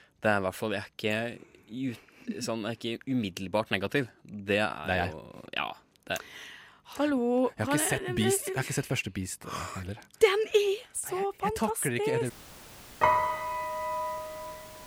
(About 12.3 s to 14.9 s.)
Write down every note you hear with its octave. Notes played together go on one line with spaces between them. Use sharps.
D#5 B5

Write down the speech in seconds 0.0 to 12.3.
Det er i hvert fall Jeg er ikke, sånn, jeg er ikke umiddelbart negativ. Det er, Det er jeg. jo Ja. Det, Hallo. Jeg har ikke sett Beast Jeg har ikke sett første Beast eh, heller. Den er så Jeg takler ikke Eddie!